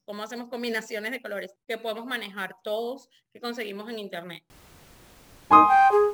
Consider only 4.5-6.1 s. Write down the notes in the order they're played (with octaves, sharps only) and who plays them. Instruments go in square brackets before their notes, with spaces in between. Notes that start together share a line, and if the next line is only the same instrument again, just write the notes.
[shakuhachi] D#4 [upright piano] G#5 C6 D#6
[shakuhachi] G5
G#4